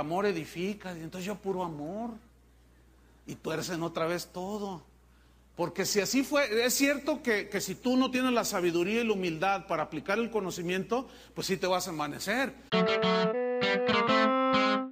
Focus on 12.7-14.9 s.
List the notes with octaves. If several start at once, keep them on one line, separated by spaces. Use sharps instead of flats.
F#3 A3
G3
F#3
B3
G3
A3
G#3 A#3
A3 C4
G#3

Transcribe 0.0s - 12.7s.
amor edifica. Y entonces yo puro amor y tuercen otra vez todo. Porque si así fue, es cierto que, si tú no tienes la sabiduría y la humildad para aplicar el conocimiento, pues sí te vas a amanecer.